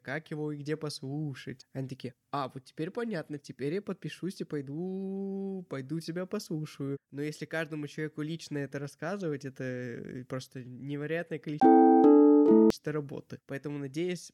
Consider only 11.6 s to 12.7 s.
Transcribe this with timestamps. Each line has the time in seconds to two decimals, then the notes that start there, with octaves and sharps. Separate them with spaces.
11.61 C4 E4 A4 G5
12.04 D4 A4
12.46 A3 E4 A4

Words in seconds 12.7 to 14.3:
количество работы. Поэтому, надеюсь,